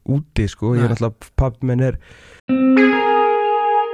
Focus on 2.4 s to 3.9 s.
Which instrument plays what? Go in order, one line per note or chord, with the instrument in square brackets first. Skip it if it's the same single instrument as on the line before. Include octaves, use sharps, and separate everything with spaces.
[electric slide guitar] C4
[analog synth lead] G#4
[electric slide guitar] A#4